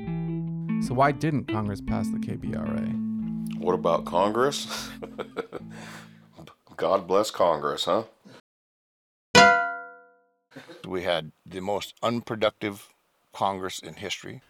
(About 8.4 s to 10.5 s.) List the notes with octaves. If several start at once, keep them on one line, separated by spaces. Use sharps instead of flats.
B4 F5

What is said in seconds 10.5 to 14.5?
We had the most unproductive Congress in history.